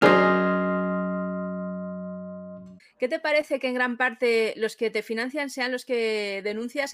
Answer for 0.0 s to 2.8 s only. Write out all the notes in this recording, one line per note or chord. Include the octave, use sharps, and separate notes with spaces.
C#2 F#2 D4 G#4 C5 D#5 C6 F6